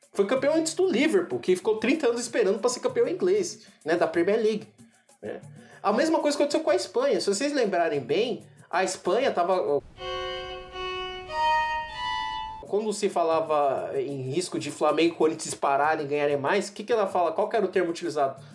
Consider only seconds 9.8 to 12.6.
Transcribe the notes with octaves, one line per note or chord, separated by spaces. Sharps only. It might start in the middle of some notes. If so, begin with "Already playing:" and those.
F#4 C5
F#4
D#5 A#5
A5 B5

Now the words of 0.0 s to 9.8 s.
Foi campeão antes do Liverpool, que ficou 30 anos esperando para ser campeão inglês, né, da Premier League. Né? A mesma coisa aconteceu com a Espanha. Se vocês lembrarem bem, a Espanha tava.